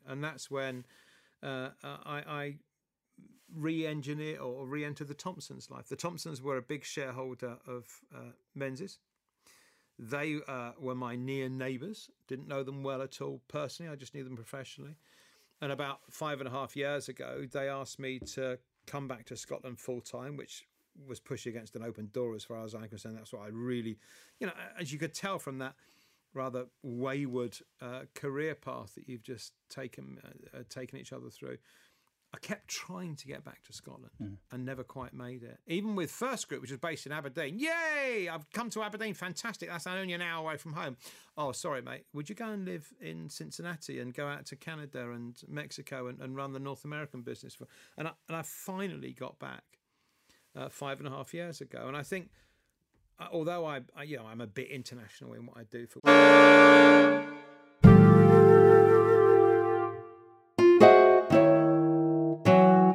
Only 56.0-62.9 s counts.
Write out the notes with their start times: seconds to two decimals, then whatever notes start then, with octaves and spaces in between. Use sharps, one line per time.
56.06 D3 G#3 A#3 D4 C#5
57.84 A2 D#3 F#3 G#3 A#3 F4 G4 A4
60.58 F4
60.80 F#4 G#4 C5 D#5 E5 F#5
61.30 D#3 E4 C#5
62.45 E3 F#3 F#4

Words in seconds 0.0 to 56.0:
And that's when uh, I, I re engineer or re enter the Thomsons' life. The Thomsons were a big shareholder of uh, Menzies. They uh, were my near neighbours, didn't know them well at all personally, I just knew them professionally. And about five and a half years ago, they asked me to come back to Scotland full time, which was pushing against an open door as far as I'm concerned. That's what I really, you know, as you could tell from that rather wayward uh, career path that you've just taken uh, uh, taken each other through. I kept trying to get back to Scotland mm. and never quite made it. Even with First Group, which is based in Aberdeen. Yay! I've come to Aberdeen. Fantastic. That's only an hour away from home. Oh, sorry, mate. Would you go and live in Cincinnati and go out to Canada and Mexico and, and run the North American business? For, and, I, and I finally got back uh, five and a half years ago. And I think uh, although I, I, you know, I'm a bit international in what I do for